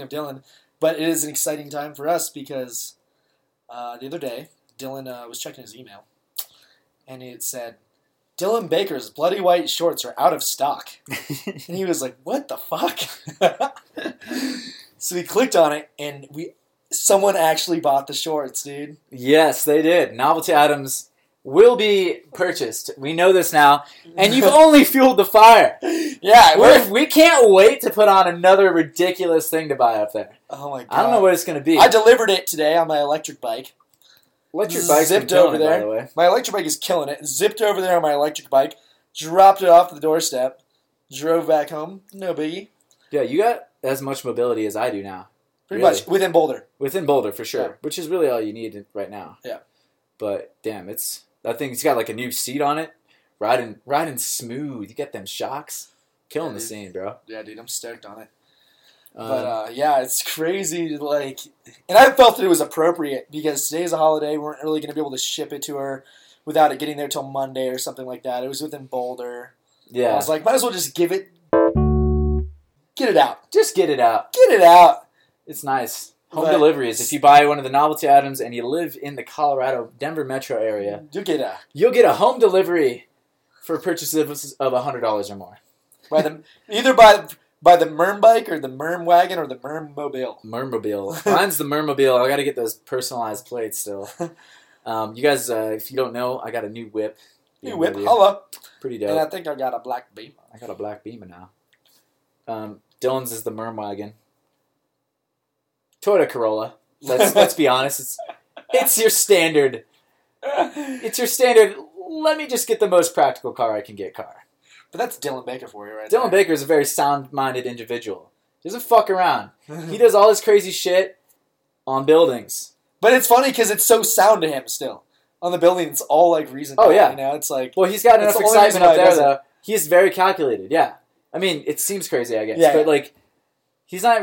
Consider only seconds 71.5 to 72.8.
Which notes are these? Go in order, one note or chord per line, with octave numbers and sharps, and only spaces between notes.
E4 A4 C5 D5
D2 F#4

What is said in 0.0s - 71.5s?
of Dylan, but it is an exciting time for us because uh, the other day Dylan uh, was checking his email, and it said Dylan Baker's bloody white shorts are out of stock, and he was like, "What the fuck?" so he clicked on it, and we someone actually bought the shorts, dude. yes, they did. Novelty items will be purchased. We know this now, and you've only fueled the fire. yeah, We're, we can't wait to put on another ridiculous thing to buy up there. oh my god. I don't know what it's going to be. I delivered it today on my electric bike. Electric bike's zipped over it, by there. the way. My electric bike is killing it. Zipped over there on my electric bike, dropped it off the doorstep, drove back home. No biggie. Yeah, you got as much mobility as I do now. Pretty Really? much within Boulder. within Boulder for sure, Yeah. which is really all you need right now. Yeah. But damn, it's that thing's got like a new seat on it, riding riding smooth. You get them shocks, killing Yeah, the dude. scene, bro. Yeah, dude, I'm stoked on it. Um, But uh, yeah, it's crazy. Like, and I felt that it was appropriate because today's a holiday. We weren't really going to be able to ship it to her without it getting there till Monday or something like that. It was within Boulder. Yeah. I was like, might as well just give it,